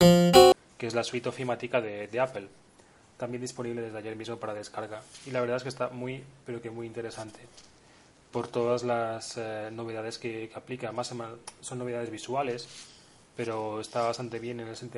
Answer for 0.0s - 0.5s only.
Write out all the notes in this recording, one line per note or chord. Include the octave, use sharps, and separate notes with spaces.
F3
C4 F#4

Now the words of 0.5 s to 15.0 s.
que es la suite ofimática de, de Apple también disponible desde ayer mismo para descarga. Y la verdad es que está muy, pero que muy interesante por todas las eh, novedades que, aplica. Más son novedades visuales, pero está bastante bien en el,